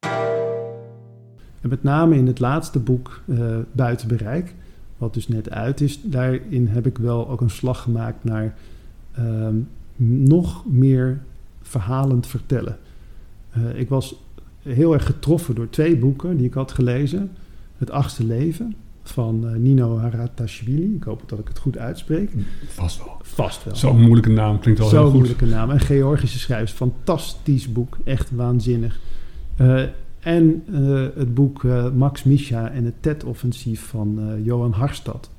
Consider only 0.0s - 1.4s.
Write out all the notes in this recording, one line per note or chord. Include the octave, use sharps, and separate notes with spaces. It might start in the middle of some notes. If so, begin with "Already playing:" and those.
A#2 G3 E4 G4 D5 A5